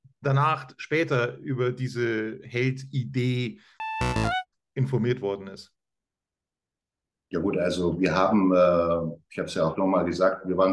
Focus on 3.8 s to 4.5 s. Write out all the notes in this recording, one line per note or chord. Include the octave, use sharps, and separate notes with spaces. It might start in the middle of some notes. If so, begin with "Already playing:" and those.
Already playing: A5
B1 B2
A1 A2
F5
F#5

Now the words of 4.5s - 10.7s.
informiert worden ist. Ja gut, also wir haben, äh, ich habe es ja auch nochmal gesagt, wir waren